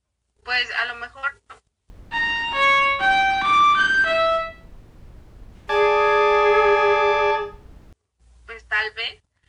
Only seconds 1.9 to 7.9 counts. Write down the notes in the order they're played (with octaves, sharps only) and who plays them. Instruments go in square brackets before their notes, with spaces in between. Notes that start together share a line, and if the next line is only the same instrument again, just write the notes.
[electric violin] A#5
C#5
G5
D6
G6
E5
[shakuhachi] G#4 [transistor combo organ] D5 G#5 A5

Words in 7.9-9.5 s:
pues tal vez,